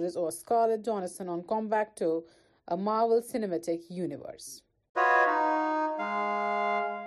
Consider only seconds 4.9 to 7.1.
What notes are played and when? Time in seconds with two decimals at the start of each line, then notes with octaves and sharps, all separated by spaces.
4.96 F4 F#4 B4 C#5 D#5
5.26 D#4
5.99 G#3 F5